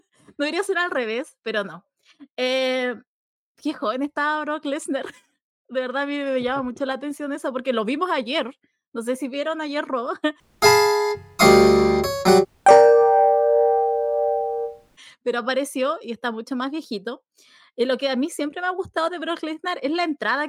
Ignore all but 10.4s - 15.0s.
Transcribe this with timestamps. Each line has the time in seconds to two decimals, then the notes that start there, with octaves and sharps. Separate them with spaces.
10.62 G#4 F5 G#5 A5 B5
11.39 D2 G3 D#5 F5 C#6 D#6
12.04 C#5
12.25 F#3 G3 F#5
12.66 A#4 D5 G5